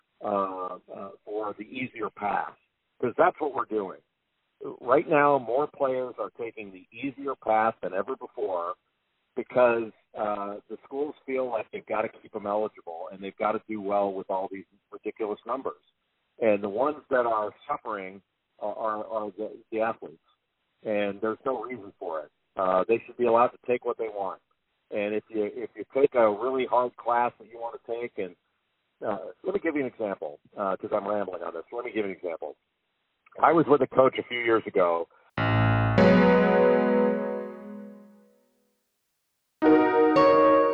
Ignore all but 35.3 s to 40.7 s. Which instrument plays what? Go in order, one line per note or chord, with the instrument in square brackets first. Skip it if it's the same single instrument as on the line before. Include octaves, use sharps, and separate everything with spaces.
[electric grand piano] A1
F#3 G#3 B3 B4 C#5
[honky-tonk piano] D#4 F#4 A#4
[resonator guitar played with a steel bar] C#5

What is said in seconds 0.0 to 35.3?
uh, uh, for the easier path because that's what we're doing. Right now, more players are taking the easier path than ever before because uh, the schools feel like they've got to keep them eligible and they've got to do well with all these ridiculous numbers. And the ones that are suffering are, are, the, the athletes, and there's no reason for it. Uh, they should be allowed to take what they want. And if you if you take a really hard class that you want to take, and uh, let me give you an example because uh, I'm rambling on this. Let me give you an example. I was with a coach a few years ago